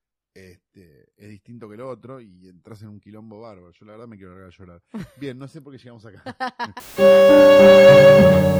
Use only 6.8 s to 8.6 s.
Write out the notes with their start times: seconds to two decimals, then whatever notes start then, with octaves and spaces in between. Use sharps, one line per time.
6.98 G3 C#5
7.29 D4
7.59 G3
7.88 D3
8.19 F#2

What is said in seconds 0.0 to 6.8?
Este, es distinto que el otro y entras en un quilombo bárbaro. Yo la verdad me quiero largar a llorar. Bien, no sé por qué llegamos acá.